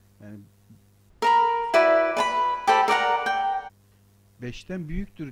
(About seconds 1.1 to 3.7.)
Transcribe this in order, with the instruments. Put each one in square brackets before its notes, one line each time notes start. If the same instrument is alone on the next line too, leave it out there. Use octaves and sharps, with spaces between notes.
[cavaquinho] A#4 A#5 B5
E4 F#4 B4 D5
B4 A5 B5
G4 A4 C5 B5
A#4 D5 F#5 A#5
G5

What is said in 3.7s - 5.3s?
beşten büyüktür